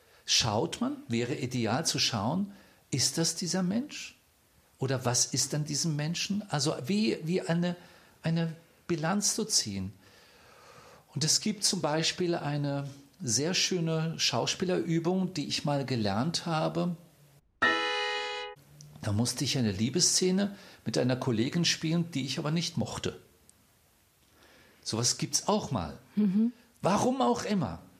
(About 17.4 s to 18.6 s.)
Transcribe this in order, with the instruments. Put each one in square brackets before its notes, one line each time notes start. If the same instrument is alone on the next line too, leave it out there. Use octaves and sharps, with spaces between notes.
[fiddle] G#4 B4 [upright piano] E6 A6 A#6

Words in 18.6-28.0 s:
Da musste ich eine Liebesszene mit einer Kollegin spielen, die ich aber nicht mochte. Sowas gibt es auch mal. Mhm. Warum auch immer.